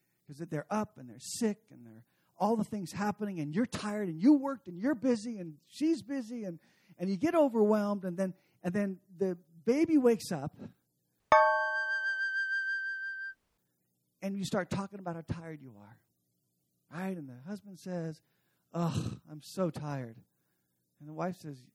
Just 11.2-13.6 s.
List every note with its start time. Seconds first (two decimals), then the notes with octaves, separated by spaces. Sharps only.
11.32 D#5 A5 C#6 G6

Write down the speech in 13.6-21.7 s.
and you start talking about how tired you are right? And the husband says, Oh, I'm so tired. And the wife says,